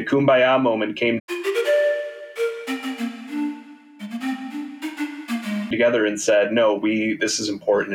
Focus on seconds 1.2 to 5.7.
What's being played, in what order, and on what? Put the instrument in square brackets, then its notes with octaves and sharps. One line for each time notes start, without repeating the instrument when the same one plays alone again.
[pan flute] F4
G4
A#4
D5
A#4
C4
C4
A#3
D4
G#3
A#3
C4
D4
D#4
D4
A#3
G#3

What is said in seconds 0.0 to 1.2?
kumbaya moment came